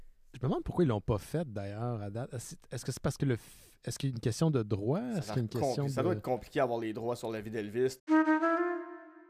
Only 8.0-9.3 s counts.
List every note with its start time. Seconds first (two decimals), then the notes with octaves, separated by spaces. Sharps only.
8.09 D#4
8.25 D#4
8.41 E4
8.57 F4